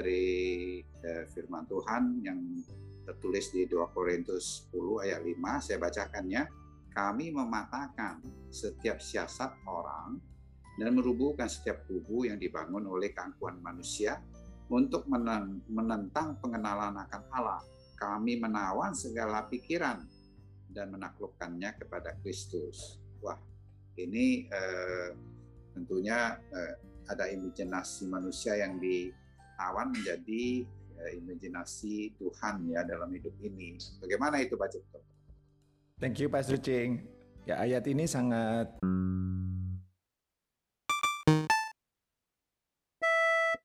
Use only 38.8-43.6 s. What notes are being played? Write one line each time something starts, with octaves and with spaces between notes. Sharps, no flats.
F#2
D6
D6
D#3
A5
E5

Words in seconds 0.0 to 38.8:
dari uh, firman Tuhan yang tertulis di 2 Korintus 10 ayat 5, saya bacakannya. Kami mematahkan setiap siasat orang dan merubuhkan setiap kubu yang dibangun oleh keangkuhan manusia untuk menentang pengenalan akan Allah. Kami menawan segala pikiran dan menaklukkannya kepada Kristus. Wah, ini eh, tentunya eh, ada imajinasi manusia yang ditawan menjadi uh, imajinasi Tuhan ya dalam hidup ini. Bagaimana itu Pak Cipto? Thank you Pak Sucing. Ya ayat ini sangat